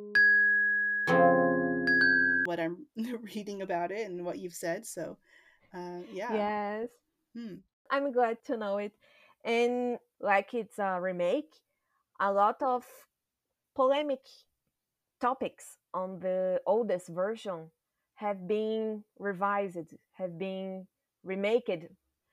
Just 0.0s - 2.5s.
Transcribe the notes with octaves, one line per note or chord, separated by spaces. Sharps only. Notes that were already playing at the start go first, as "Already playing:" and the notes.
Already playing: G#3
G#6
F2 C#3 F3 C4
G#6
G6